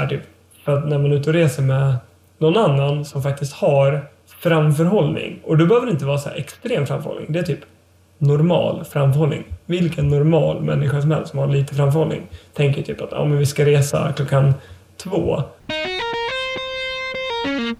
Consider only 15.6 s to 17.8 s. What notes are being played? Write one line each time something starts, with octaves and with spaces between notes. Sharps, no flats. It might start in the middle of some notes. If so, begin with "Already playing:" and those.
D#4
F#4
A#4
A#4
C5
C5
C5
A#4
C#4
A#3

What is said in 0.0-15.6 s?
här typ, för att när man är ute och reser med någon annan som faktiskt har framförhållning, och då behöver det inte vara så här extrem framförhållning, det är typ normal framförhållning. Vilken normal människa som helst som har lite framförhållning tänker typ att ja, men vi ska resa klockan två.